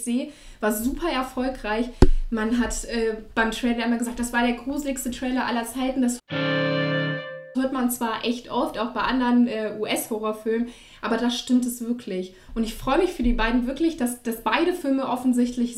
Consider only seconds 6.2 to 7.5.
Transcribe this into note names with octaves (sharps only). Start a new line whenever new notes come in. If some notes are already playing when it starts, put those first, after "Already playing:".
D#3 C#4 C5 D5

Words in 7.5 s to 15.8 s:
hört man zwar echt oft, auch bei anderen äh, US-Horrorfilmen, aber das stimmt es wirklich. Und ich freue mich für die beiden wirklich, dass, dass beide Filme offensichtlich